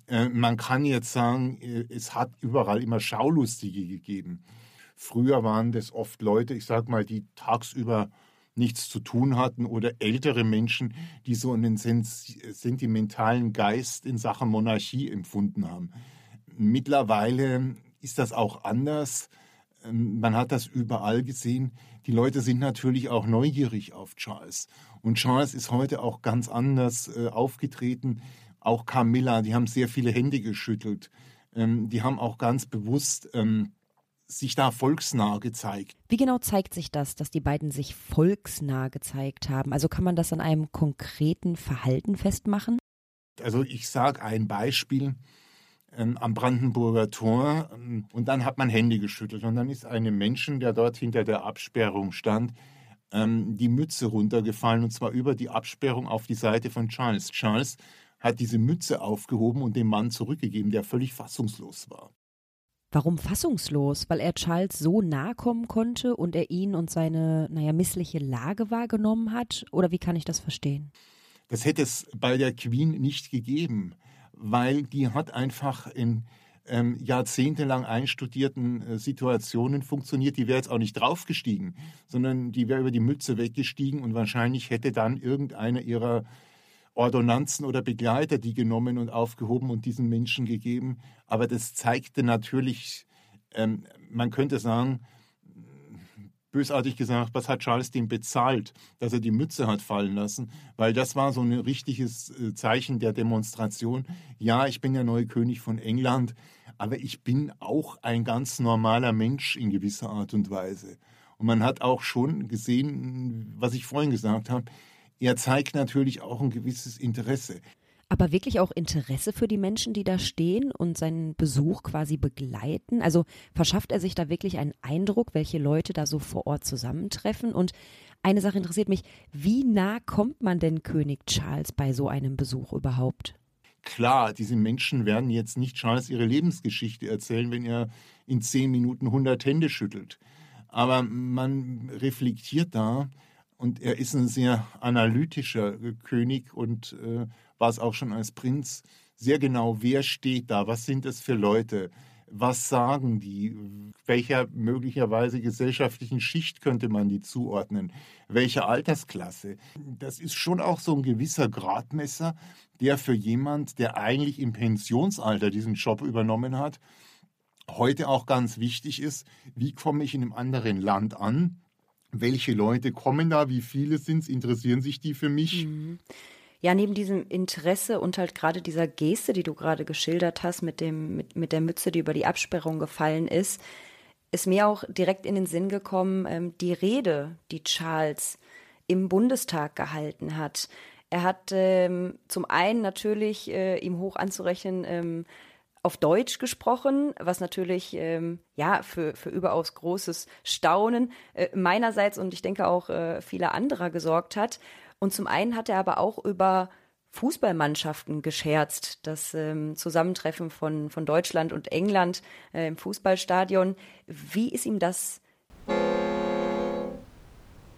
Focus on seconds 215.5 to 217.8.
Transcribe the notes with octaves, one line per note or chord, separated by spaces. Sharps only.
F3 G#3 B3 C4 B4 C#5